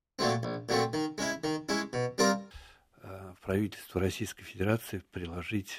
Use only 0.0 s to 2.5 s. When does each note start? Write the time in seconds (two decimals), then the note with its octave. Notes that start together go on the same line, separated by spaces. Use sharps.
0.19 A#2 F#3 A3 C4
0.43 A#1
0.69 A#2 F#3 A3 C4
0.93 D#3
1.18 G#3 C#4 E4
1.44 D#3
1.69 G#3 C#4 E4
1.93 B2
2.18 G3 C4 F4 A#4